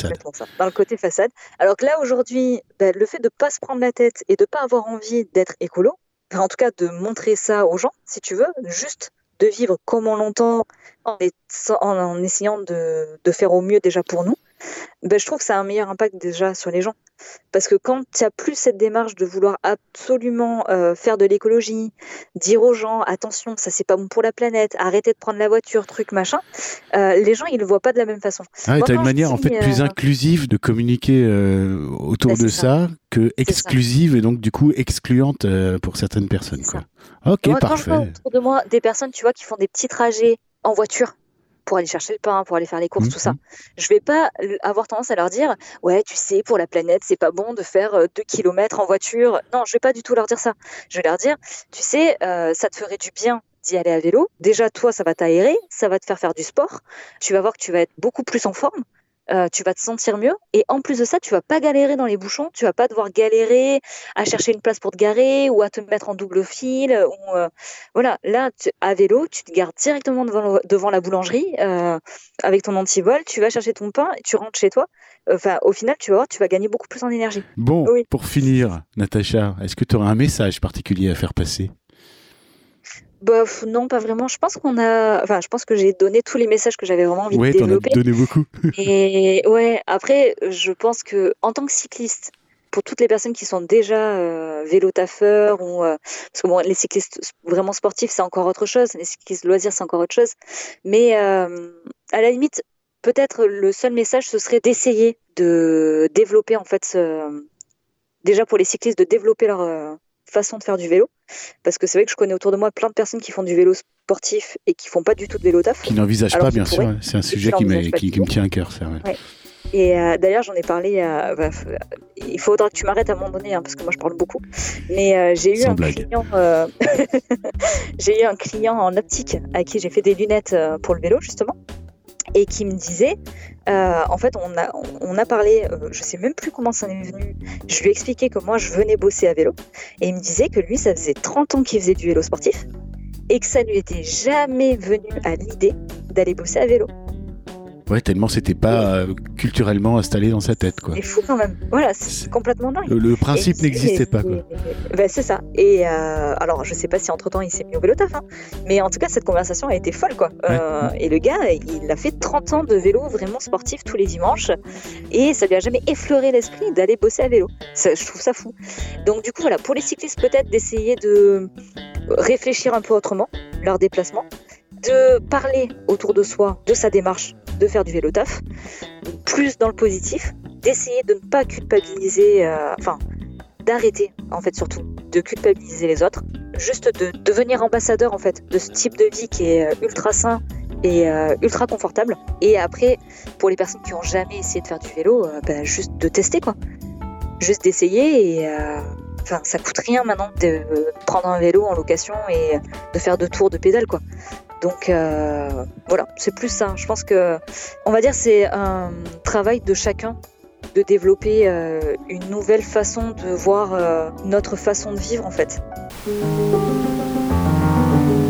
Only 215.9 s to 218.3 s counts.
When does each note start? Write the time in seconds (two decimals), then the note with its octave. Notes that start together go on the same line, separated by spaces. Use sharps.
216.06 G#3
216.22 D#3
216.37 G#3
216.53 G4
216.68 C4
216.84 C4
216.99 C4
217.15 C4
217.30 F2
217.46 D#3
217.62 D#3
217.77 B3
217.92 D3
218.07 G#3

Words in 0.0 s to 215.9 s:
exactement ça. Dans le côté façade. Alors que là aujourd'hui, ben, le fait de pas se prendre la tête et de pas avoir envie d'être écolo, en tout cas de montrer ça aux gens, si tu veux, juste de vivre comme on l'entend en, en, essayant de, faire au mieux déjà pour nous, ben, je trouve que ça a un meilleur impact déjà sur les gens. Parce que quand tu as plus cette démarche de vouloir absolument euh, faire de l'écologie, dire aux gens attention, ça c'est pas bon pour la planète, arrêtez de prendre la voiture, truc machin, euh, les gens ils le voient pas de la même façon. Ah, tu as une manière en fait plus euh... inclusive de communiquer autour bah, de ça, ça, que exclusive et donc du coup excluante pour certaines personnes. Quoi. Ok, moi, parfait. Quand je vois autour de moi des personnes, tu vois, qui font des petits trajets en voiture pour aller chercher le pain, pour aller faire les courses, mmh. tout ça. Je vais pas avoir tendance à leur dire, ouais, tu sais, pour la planète, c'est pas bon de faire euh, deux kilomètres en voiture. Non, je vais pas du tout leur dire ça. Je vais leur dire, tu sais, euh, ça te ferait du bien d'y aller à vélo. Déjà, toi, ça va t'aérer, ça va te faire faire du sport. Tu vas voir que tu vas être beaucoup plus en forme. Euh, tu vas te sentir mieux et en plus de ça, tu vas pas galérer dans les bouchons, tu vas pas devoir galérer à chercher une place pour te garer ou à te mettre en double fil ou euh, voilà, là tu, à vélo, tu te gares directement devant, devant la boulangerie euh, avec ton antivol, tu vas chercher ton pain, tu rentres chez toi. Enfin, au final, tu vas voir, tu vas gagner beaucoup plus en énergie. Bon, oui. pour finir, Natacha, est-ce que tu aurais un message particulier à faire passer? Bah, non, pas vraiment. Je pense qu'on a, enfin, je pense que j'ai donné tous les messages que j'avais vraiment envie ouais, de développer. Ouais, donné beaucoup. Et ouais, après, je pense que en tant que cycliste, pour toutes les personnes qui sont déjà euh, vélo-taffeurs ou euh, parce que bon, les cyclistes vraiment sportifs, c'est encore autre chose. Les cyclistes loisirs, c'est encore autre chose. Mais euh, à la limite, peut-être le seul message, ce serait d'essayer de développer en fait, ce... déjà pour les cyclistes, de développer leur façon de faire du vélo. Parce que c'est vrai que je connais autour de moi plein de personnes qui font du vélo sportif et qui font pas du tout de vélo taf. Qui n'envisagent pas, bien sûr. C'est un sujet qui, qui, qui, me tient à cœur, c'est vrai. Ouais. Et euh, d'ailleurs, j'en ai parlé. À, bah, il faudra que tu m'arrêtes à un moment donné, hein, parce que moi, je parle beaucoup. Mais euh, j'ai eu Sans un blague. client. Euh, j'ai eu un client en optique à qui j'ai fait des lunettes euh, pour le vélo, justement et qui me disait, euh, en fait, on a, parlé, euh, je sais même plus comment ça est venu, je lui ai expliqué que moi, je venais bosser à vélo, et il me disait que lui, ça faisait 30 ans qu'il faisait du vélo sportif, et que ça lui était jamais venu à l'idée d'aller bosser à vélo. Ouais, tellement c'était pas euh, culturellement installé dans sa tête, quoi. C'est fou quand même. Voilà, c'est complètement dingue. Le, le principe n'existait pas, quoi. Ben, c'est ça. Et euh, alors, je sais pas si entre temps il s'est mis au vélo taf, hein, mais en tout cas, cette conversation a été folle, quoi. Ouais. Euh, et le gars, il a fait 30 ans de vélo vraiment sportif tous les dimanches, et ça lui a jamais effleuré l'esprit d'aller bosser à vélo. Ça, je trouve ça fou. Donc, du coup, voilà, pour les cyclistes, peut-être d'essayer de réfléchir un peu autrement leur déplacement, de parler autour de soi de sa démarche de faire du vélo taf, plus dans le positif, d'essayer de ne pas culpabiliser, euh, enfin, d'arrêter, en fait, surtout, de culpabiliser les autres, juste de devenir ambassadeur, en fait, de ce type de vie qui est euh, ultra sain et euh, ultra confortable. Et après, pour les personnes qui ont jamais essayé de faire du vélo, bah, juste de tester, quoi. Juste d'essayer et. Enfin, ça coûte rien maintenant de prendre un vélo en location et de faire deux tours de pédale, quoi. Donc euh, voilà, c'est plus ça. Je pense que, on va dire, c'est un travail de chacun de développer euh, une nouvelle façon de voir euh, notre façon de vivre en fait.